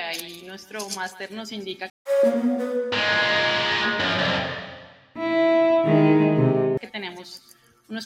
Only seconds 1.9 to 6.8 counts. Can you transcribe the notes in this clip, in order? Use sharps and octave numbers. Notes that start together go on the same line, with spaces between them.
C#5
A#3
B3
B4
A#2 G#3
F#2 F3
C2 F2
E4
D#3 G#3
C3